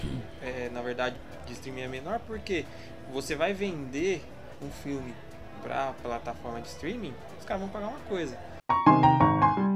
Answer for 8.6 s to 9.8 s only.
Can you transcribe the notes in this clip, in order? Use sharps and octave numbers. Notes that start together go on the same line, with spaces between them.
A#5 C#6
C3 D#3 G#5 C6
G5 A#5
G#1 A#5 C#6
G#5 C6
G3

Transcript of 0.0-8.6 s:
é, na verdade, de streaming é menor porque você vai vender um filme pra plataforma de streaming, os caras vão pagar uma coisa.